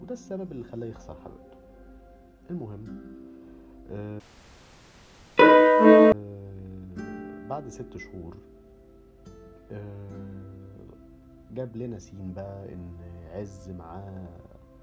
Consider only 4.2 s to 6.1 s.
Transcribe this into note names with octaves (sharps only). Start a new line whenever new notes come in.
D#4 B4
A3 D#4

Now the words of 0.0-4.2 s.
وده السبب اللي خلاه يخسر حبيبته المهم